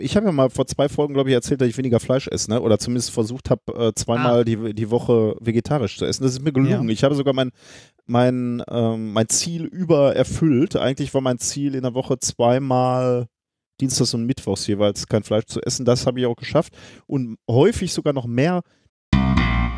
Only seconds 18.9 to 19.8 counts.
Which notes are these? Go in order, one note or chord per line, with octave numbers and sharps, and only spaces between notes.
C2
A#1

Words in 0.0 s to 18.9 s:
Ich habe ja mal vor zwei Folgen, glaube ich, erzählt, dass ich weniger Fleisch esse, ne? oder zumindest versucht habe, äh, zweimal die, die Woche vegetarisch zu essen. Das ist mir gelungen. Ja. Ich habe sogar mein, mein, ähm, mein Ziel über erfüllt. Eigentlich war mein Ziel in der Woche zweimal Dienstags und Mittwochs jeweils kein Fleisch zu essen. Das habe ich auch geschafft. Und häufig sogar noch mehr